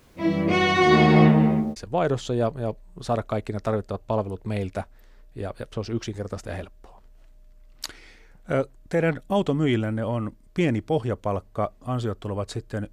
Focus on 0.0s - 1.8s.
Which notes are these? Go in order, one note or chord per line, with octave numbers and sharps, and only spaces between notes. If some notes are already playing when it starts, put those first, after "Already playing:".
F#2 E3 G3 E4
F#4
D#2 D#3 A3